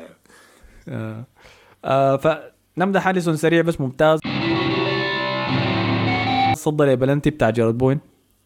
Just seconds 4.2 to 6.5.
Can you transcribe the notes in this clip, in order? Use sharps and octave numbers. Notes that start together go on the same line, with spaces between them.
C3 G3 C4 D4
E4
F#4
G4
D5
A2 F#3 A3 C4
F#5
G5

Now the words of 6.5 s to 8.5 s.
صد لي بلنتي بتاع جارود بوين.